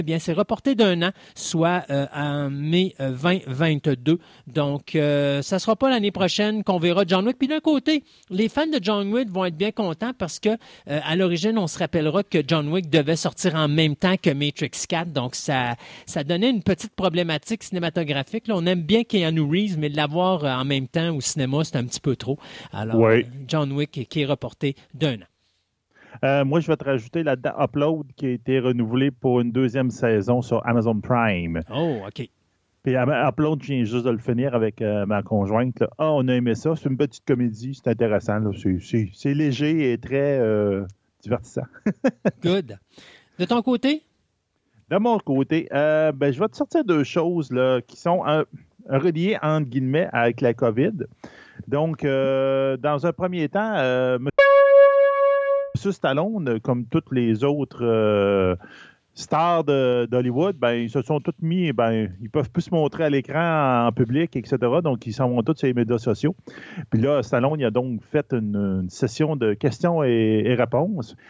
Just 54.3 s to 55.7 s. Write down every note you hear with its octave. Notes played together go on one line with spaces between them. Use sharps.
C#5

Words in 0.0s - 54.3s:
Bien c'est reporté d'un an, soit en mai 2022. Donc ça sera pas l'année prochaine qu'on verra John Wick. Puis d'un côté, les fans de John Wick vont être bien contents parce que euh, à l'origine, on se rappellera que John Wick devait sortir en même temps que Matrix 4. Donc ça, ça donnait une petite problématique cinématographique. Là, on aime bien Keanu Reeves, mais de l'avoir euh, en même temps au cinéma, c'est un petit peu trop. Alors, euh, John Wick qui est reporté d'un an. moi, je vais te rajouter la Upload qui a été renouvelée pour une deuxième saison sur Amazon Prime. Oh, OK. Puis Upload, je viens juste de le finir avec euh, ma conjointe. Ah, on a aimé ça. C'est une petite comédie. C'est intéressant. C'est léger et très euh, divertissant. Good. De ton côté? De mon côté, euh, ben, je vais te sortir deux choses là, qui sont relié, entre guillemets, avec la COVID. Donc, dans un premier temps, M.